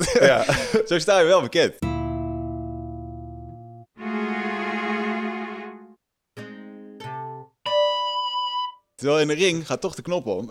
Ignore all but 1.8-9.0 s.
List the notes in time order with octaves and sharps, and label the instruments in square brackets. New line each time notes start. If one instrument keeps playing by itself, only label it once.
[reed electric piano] D2 [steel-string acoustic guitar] A#2 [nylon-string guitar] E4
[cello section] G#3 A3 F4 F#4 G#4
[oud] G#3 C4 D#4
C3 A4
[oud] D5 [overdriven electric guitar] B5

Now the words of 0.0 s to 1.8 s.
je wel. Ja. Zo sta je wel bekend.